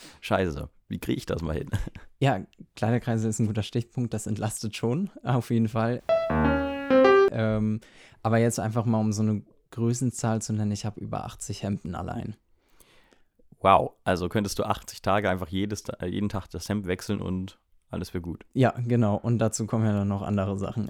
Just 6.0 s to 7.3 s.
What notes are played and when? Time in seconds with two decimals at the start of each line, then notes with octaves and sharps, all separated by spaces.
6.09 E5
6.30 D#2
6.45 C#4
6.90 C4
7.04 G4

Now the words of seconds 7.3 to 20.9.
Ähm, aber jetzt einfach mal um so eine Größenzahl zu nennen, ich habe über 80 Hemden allein. Wow, also könntest du 80 Tage einfach jedes, jeden Tag das Hemd wechseln und alles wäre gut. Ja, genau. Und dazu kommen ja dann noch andere Sachen.